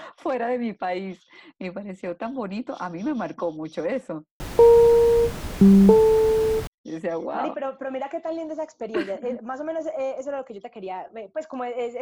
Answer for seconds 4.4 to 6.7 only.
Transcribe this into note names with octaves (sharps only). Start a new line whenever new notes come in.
A#4
G3
A4